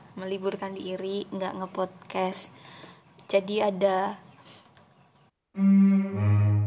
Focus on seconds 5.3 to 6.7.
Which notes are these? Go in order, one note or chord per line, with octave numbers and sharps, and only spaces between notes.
G3
G#2